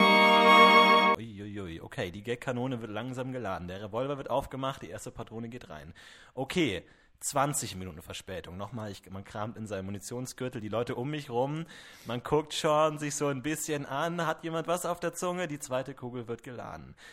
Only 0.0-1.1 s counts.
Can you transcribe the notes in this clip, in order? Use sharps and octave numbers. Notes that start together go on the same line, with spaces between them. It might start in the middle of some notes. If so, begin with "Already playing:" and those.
Already playing: G3 A#3 D#4 C#6
C#6